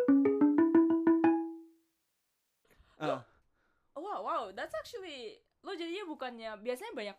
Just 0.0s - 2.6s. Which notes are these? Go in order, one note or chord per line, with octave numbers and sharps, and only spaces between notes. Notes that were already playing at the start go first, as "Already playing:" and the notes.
Already playing: B4
C#4
G#4
D4
E4
E4
E4
E4
E4 G#5